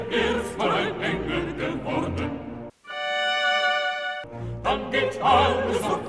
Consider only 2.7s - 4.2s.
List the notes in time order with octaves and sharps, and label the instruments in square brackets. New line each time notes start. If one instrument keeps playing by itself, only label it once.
[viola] D5 F#5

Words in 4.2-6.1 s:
dann geht alles auf